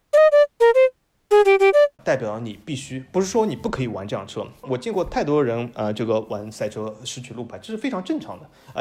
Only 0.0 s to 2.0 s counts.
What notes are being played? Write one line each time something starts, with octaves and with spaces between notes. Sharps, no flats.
D5
D#5
D5
A#4
C5
G#4
G4
G4
D5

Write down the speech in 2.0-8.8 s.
代表你必须不是说你不可以玩这辆车。我见过太多人啊，这个玩赛车失去路牌，这是非常正常的啊。